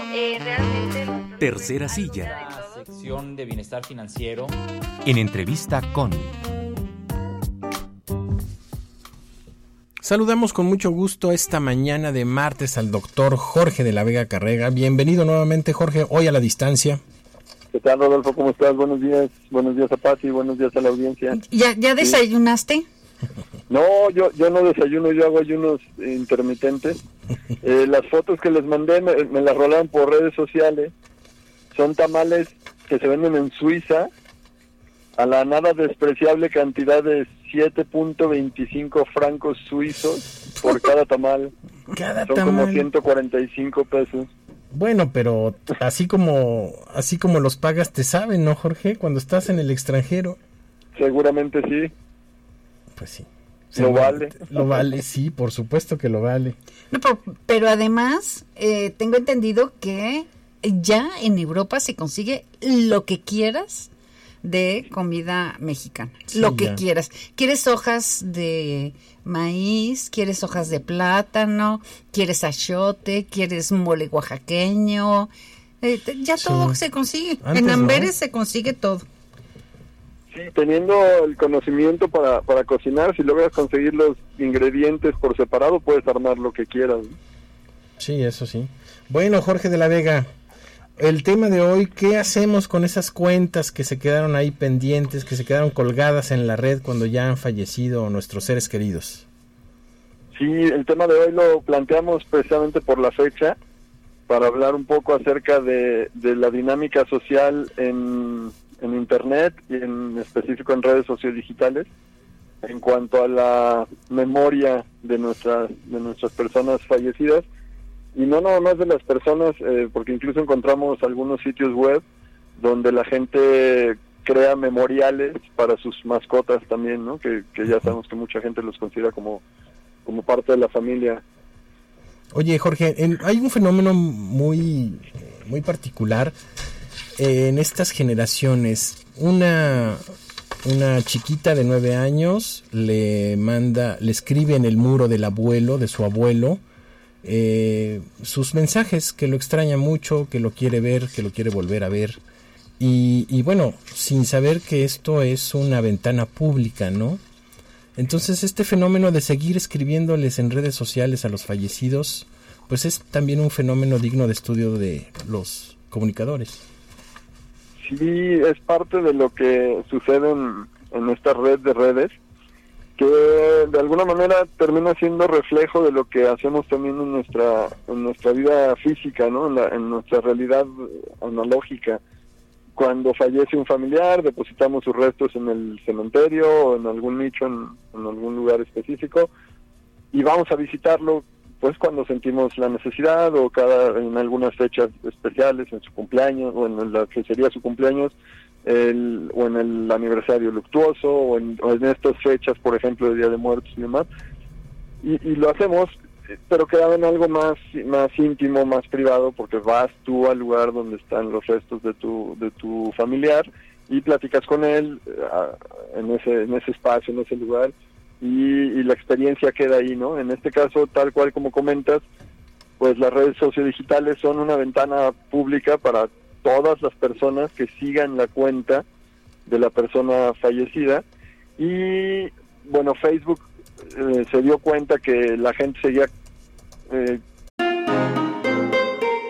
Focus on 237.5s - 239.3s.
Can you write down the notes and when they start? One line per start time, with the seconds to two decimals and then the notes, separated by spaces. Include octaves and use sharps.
237.59 F4
237.87 C3 F3 G#3 D#4
238.16 D#4
238.44 A#2 G#3 C4 C5
238.73 C5
239.01 A#4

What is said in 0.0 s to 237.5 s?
Eh, realmente. Tercera silla. La sección de bienestar financiero. En entrevista con. Saludamos con mucho gusto esta mañana de martes al doctor Jorge de la Vega Carrega. Bienvenido nuevamente, Jorge, hoy a la distancia. ¿Qué tal, Rodolfo? ¿Cómo estás? Buenos días. Buenos días a Pati, buenos días a la audiencia. ¿Ya, ya desayunaste? No, yo, yo no desayuno, yo hago ayunos intermitentes. Eh, las fotos que les mandé me, me las rolaron por redes sociales. Son tamales que se venden en Suiza a la nada despreciable cantidad de 7.25 francos suizos por cada tamal. Cada Son tamal. como 145 pesos. Bueno, pero así como así como los pagas te saben, ¿no, Jorge? Cuando estás en el extranjero. Seguramente sí. Pues sí. Lo vale. Lo vale, sí, por supuesto que lo vale. No, pero, pero además, eh, tengo entendido que ya en Europa se consigue lo que quieras de comida mexicana. Sí, lo que ya. quieras. ¿Quieres hojas de maíz? ¿Quieres hojas de plátano? ¿Quieres achote? ¿Quieres mole oaxaqueño? Eh, ya Sí. todo se consigue. Antes en no. Amberes se consigue todo. Sí, teniendo el conocimiento para, para cocinar, si logras conseguir los ingredientes por separado, puedes armar lo que quieras. Sí, eso sí. Bueno, Jorge de la Vega, el tema de hoy, ¿qué hacemos con esas cuentas que se quedaron ahí pendientes, que se quedaron colgadas en la red cuando ya han fallecido nuestros seres queridos? Sí, el tema de hoy lo planteamos precisamente por la fecha, para hablar un poco acerca de, de la dinámica social en, en Internet y en específico en redes sociodigitales en cuanto a la memoria de nuestras, de nuestras personas fallecidas. Y no nada más de las personas, eh, porque incluso encontramos algunos sitios web donde la gente crea memoriales para sus mascotas también, ¿no? Que, ya sabemos que mucha gente los considera como, como parte de la familia. Oye, Jorge, en- hay un fenómeno muy, muy particular en estas generaciones. Una, una chiquita de nueve años le manda, le escribe en el muro del abuelo, de su abuelo, eh, sus mensajes, que lo extraña mucho, que lo quiere ver, que lo quiere volver a ver. Y, y bueno, sin saber que esto es una ventana pública, ¿no? Entonces este fenómeno de seguir escribiéndoles en redes sociales a los fallecidos, pues es también un fenómeno digno de estudio de los comunicadores. Sí, es parte de lo que sucede en, en esta red de redes, que de alguna manera termina siendo reflejo de lo que hacemos también en nuestra en nuestra vida física, ¿no? En, la- en nuestra realidad analógica. Cuando fallece un familiar, depositamos sus restos en el cementerio o en algún nicho, en, en algún lugar específico, y vamos a visitarlo pues cuando sentimos la necesidad o cada en algunas fechas especiales en su cumpleaños o en la que sería su cumpleaños el, o en el aniversario luctuoso o en, estas fechas por ejemplo de Día de Muertos y demás y, y lo hacemos pero queda en algo más más íntimo más privado porque vas tú al lugar donde están los restos de tu de tu familiar y platicas con él eh, en ese en ese espacio en ese lugar y, y la experiencia queda ahí, ¿no? En este caso, tal cual como comentas, pues las redes sociodigitales son una ventana pública para todas las personas que sigan la cuenta de la persona fallecida y bueno, Facebook eh, se dio cuenta que la gente seguía eh,